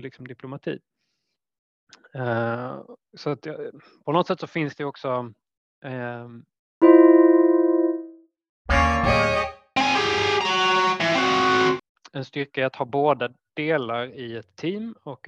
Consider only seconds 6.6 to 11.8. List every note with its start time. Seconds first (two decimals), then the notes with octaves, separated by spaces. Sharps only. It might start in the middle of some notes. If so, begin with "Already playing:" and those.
6.82 E4 F4 C5 D#5
8.69 D#2 D3 A#3 C#4 C#5
9.03 D1 G4 G#4 C#5 D#5
9.77 C4 G#5
9.96 G4 G#4
10.41 F#4 A#5
11.01 E3
11.15 C4 F#4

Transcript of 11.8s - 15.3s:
en styrka är att ha båda delar i ett team och